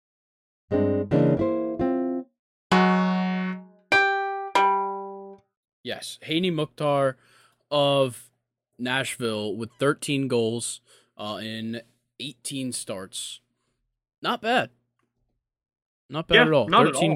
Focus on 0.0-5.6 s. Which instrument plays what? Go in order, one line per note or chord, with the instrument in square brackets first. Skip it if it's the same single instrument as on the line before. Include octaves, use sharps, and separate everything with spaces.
[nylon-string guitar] G2 G#3 C4 D4
C#3 E3 G#3 A#3 C#4 D4
A#3 E4 C5
C4 F4
[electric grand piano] F#3 F#4 [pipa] G#3
[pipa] G4 [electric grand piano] D7
[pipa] G3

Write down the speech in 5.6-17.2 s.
Yes, Hany Mukhtar of Nashville with 13 goals uh, in 18 starts. Not bad. Not bad Yeah, at all. not at 13 all.